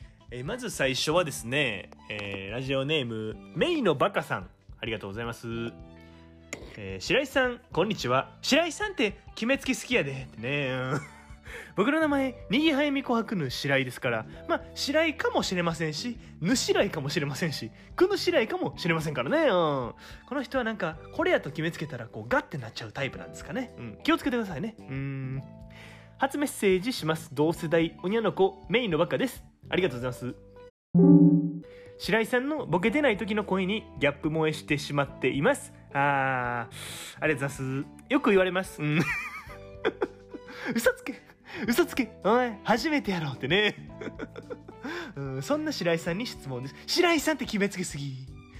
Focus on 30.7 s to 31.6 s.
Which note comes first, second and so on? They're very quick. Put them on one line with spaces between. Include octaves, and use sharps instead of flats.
F3 G4 C#4 D4 E3